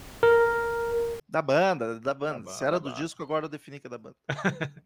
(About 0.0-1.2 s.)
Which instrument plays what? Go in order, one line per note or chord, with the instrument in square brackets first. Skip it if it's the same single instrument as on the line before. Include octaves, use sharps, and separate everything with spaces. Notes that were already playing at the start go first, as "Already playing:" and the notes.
[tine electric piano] A#4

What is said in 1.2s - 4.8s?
Da banda, da banda. Da Se era do da disco, agora eu defini que é da banda.